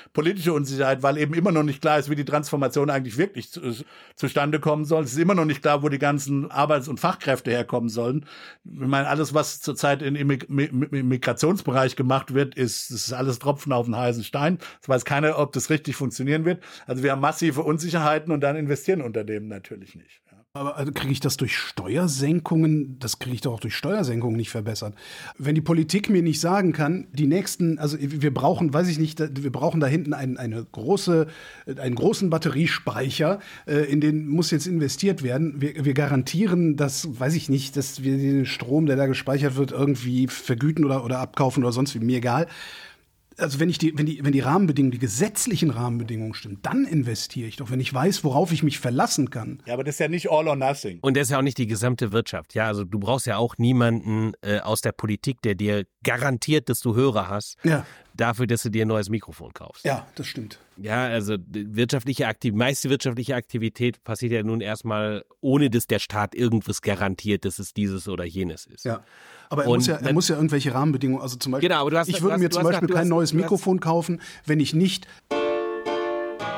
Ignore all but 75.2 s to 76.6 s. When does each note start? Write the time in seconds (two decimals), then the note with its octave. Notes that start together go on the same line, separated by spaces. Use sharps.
75.31 A3 D4 F4 A4
75.86 A3 D4 F4 A4
76.39 A2 E3 G#3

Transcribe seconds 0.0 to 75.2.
politische Unsicherheit, weil eben immer noch nicht klar ist, wie die Transformation eigentlich wirklich zu, zustande kommen soll. Es ist immer noch nicht klar, wo die ganzen Arbeits- und Fachkräfte herkommen sollen. Ich meine, alles, was zurzeit im Migrationsbereich gemacht wird, ist, ist alles Tropfen auf den heißen Stein. Es weiß keiner, ob das richtig funktionieren wird. Also wir haben massive Unsicherheiten und dann investieren Unternehmen natürlich nicht. Aber also kriege ich das durch Steuersenkungen? Das kriege ich doch auch durch Steuersenkungen nicht verbessert. Wenn die Politik mir nicht sagen kann, die nächsten, also wir brauchen, weiß ich nicht, wir brauchen da hinten ein, eine große, einen großen Batteriespeicher, äh, in den muss jetzt investiert werden. Wir, wir garantieren, dass, weiß ich nicht, dass wir den Strom, der da gespeichert wird, irgendwie vergüten oder, oder abkaufen oder sonst wie, mir egal also wenn ich die, wenn die, wenn die Rahmenbedingungen, die gesetzlichen Rahmenbedingungen stimmen, dann investiere ich doch, wenn ich weiß, worauf ich mich verlassen kann. Ja, aber das ist ja nicht all or nothing. Und das ist ja auch nicht die gesamte Wirtschaft. Ja, also du brauchst ja auch niemanden äh, aus der Politik, der dir garantiert, dass du Hörer hast, ja. Dafür, dass du dir ein neues Mikrofon kaufst. Ja, das stimmt. Ja, also wirtschaftliche Aktivität, meiste wirtschaftliche Aktivität passiert ja nun erstmal, ohne dass der Staat irgendwas garantiert, dass es dieses oder jenes ist. Ja, aber er, muss ja, er muss ja irgendwelche Rahmenbedingungen, also zum Beispiel, genau, aber du hast, ich würde mir zum Beispiel hast, kein hast, neues Mikrofon kaufen, wenn ich nicht